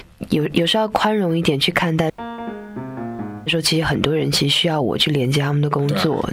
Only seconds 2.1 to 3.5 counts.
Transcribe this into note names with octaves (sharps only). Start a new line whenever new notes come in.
A#3
A#3
G#3
C3
A#2
G#2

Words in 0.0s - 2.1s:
有有时候要宽容一点去看待。